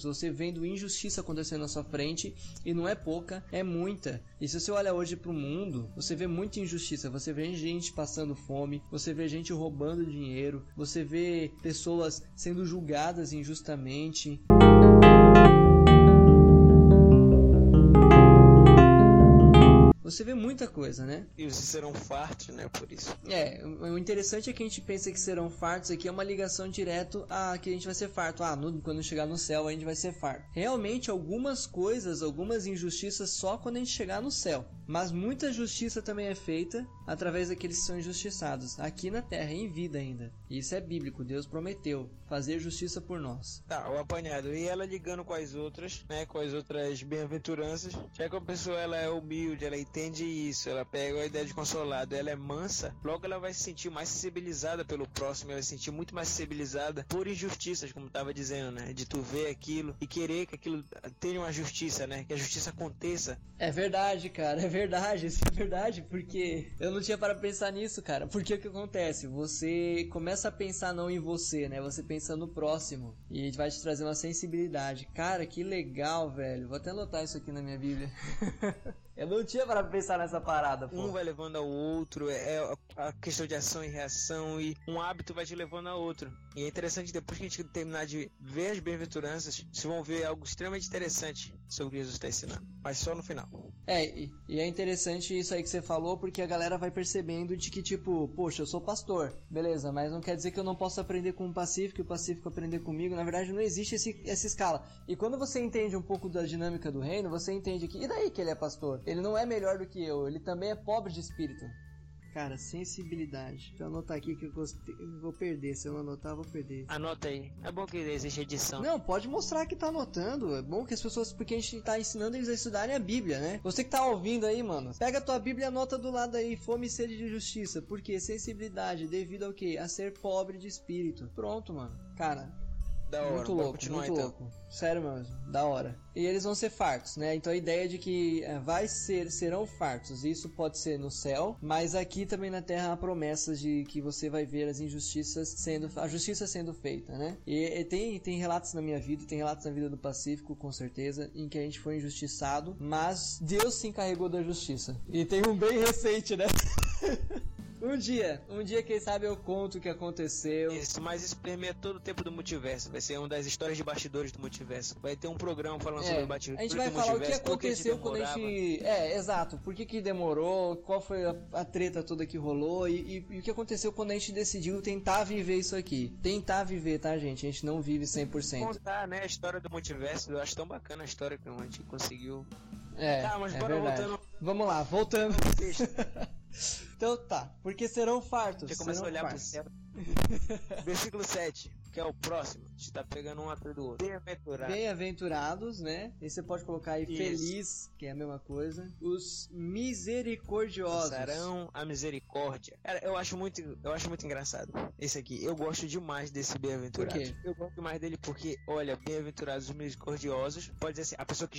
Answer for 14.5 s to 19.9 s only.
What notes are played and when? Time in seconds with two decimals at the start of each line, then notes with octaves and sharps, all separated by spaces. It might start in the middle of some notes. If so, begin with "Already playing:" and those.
Already playing: G#1 G#2 F3 G#3 F4 G4 G#4
14.61 G#2 G4 A#4
14.82 G#3
15.02 G#1 F4 G#4
15.24 F3
15.35 F4
15.45 D3 G4
15.65 D#2
15.87 D#2 G4
16.07 G3
16.27 D3
16.49 D#2
16.69 D#2
16.91 G3
17.12 C3
17.32 C2
17.53 C2
17.74 D#3
17.95 C3 G#4
18.02 G4
18.11 C2 F4 G#4
18.36 C2
18.57 D#3
18.66 G4
18.77 C3 F4
18.99 G#3
19.20 D2
19.40 D#3
19.54 G#4
19.61 C3 G4